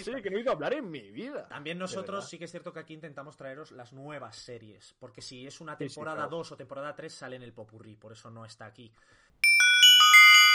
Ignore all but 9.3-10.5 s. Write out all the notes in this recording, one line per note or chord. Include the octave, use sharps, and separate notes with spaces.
D7
F#6
F#7
D#6
C7
F#7